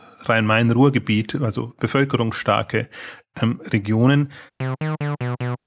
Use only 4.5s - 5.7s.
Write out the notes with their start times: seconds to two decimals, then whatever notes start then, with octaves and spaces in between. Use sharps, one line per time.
4.60 C3
4.81 D#3
5.01 D3
5.21 B2
5.40 B2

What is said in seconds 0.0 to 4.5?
Rhein-Main-Ruhrgebiet, also bevölkerungsstarke ähm, Regionen,